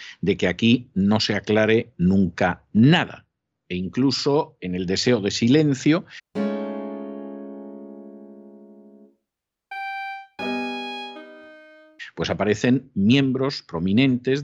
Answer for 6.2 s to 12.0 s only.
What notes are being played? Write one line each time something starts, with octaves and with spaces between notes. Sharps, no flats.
G#3 A3 C#4 D#4 F4 A4
G5
G3 B3 D#5 G#5
D#4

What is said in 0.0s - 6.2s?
de que aquí no se aclare nunca nada. E incluso en el deseo de silencio,